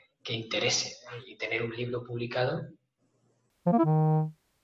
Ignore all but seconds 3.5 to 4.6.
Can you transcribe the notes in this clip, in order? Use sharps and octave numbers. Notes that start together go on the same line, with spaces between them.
F3
A#3
E4
D#3